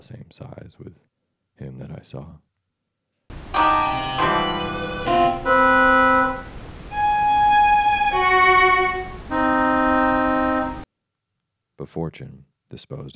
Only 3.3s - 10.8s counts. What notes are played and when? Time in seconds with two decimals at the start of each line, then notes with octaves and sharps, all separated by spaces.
3.54 D#4 F#4 G4 G5 A5
3.83 C3 G5
4.18 G#2 D3 E3 F3 G3 B4 C5
5.06 B2 C4 F4
5.45 C4 B4
6.94 G#5
8.13 F#4
9.30 C4 D#4